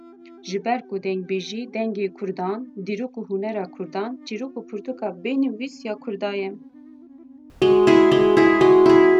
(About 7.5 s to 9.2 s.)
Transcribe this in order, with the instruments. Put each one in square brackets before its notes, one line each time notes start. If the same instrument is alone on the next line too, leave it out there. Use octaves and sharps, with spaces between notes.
[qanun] G#3 [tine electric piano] F#4
[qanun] E4 G#4
G#3
E4 G#4
[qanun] G#3 [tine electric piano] F#4
[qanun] E4 G#4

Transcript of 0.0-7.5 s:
Ji ber ku dengbêjî dengê Kurdan, dîrok û hunera Kurdan, çîrok û pirtûka bênivîs ya Kurda ye.